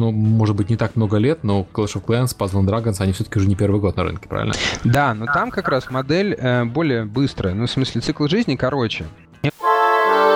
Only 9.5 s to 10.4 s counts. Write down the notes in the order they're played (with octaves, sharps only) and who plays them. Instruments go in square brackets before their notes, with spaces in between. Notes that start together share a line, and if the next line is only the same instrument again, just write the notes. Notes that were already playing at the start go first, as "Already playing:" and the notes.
[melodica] F4 C#5 E5 [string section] A4
[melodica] G3 D4 G4 A#4 [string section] A4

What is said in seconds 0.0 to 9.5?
ну, может быть, не так много лет, но Clash of Clans, Puzzle Dragons, они все-таки уже не первый год на рынке, правильно? Да, но там как раз модель э, более быстрая. Ну, в смысле, цикл жизни короче. И